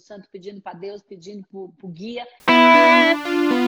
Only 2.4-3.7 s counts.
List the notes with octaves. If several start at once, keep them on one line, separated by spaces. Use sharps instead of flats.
B3 E4
D4
D4
F4
B3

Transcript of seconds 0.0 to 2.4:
santo, pedindo para Deus, pedindo para o guia,